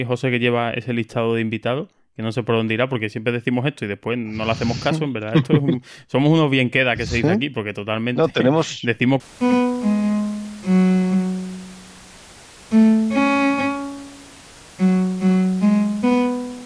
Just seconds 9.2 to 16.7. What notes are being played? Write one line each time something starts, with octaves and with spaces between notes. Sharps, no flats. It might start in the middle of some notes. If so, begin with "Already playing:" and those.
B3
G#3
F#3
A3
C#4
F#3
F#3
G#3
B3